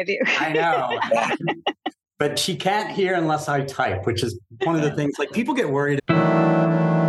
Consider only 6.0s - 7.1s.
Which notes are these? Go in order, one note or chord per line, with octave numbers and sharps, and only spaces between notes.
D#3 E3 F#3 A3 D4 E4
D#3 F#3 A3 D4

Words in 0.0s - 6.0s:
with you. I know. But she can't hear unless I type, which is one of the things. Like people get worried